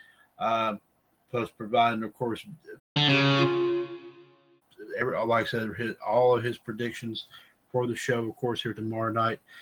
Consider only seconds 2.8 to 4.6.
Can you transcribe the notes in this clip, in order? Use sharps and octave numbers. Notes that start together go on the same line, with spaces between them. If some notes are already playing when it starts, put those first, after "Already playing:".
D3
C#3 G4
F4